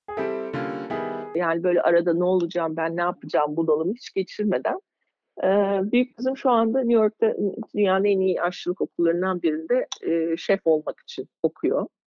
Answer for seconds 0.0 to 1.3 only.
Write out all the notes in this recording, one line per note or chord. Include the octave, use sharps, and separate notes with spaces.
G#4
G3 C4 E4 G4 A4
D3 G3 A#3 C#4 F4
D#3 G3 B3 E4 G#4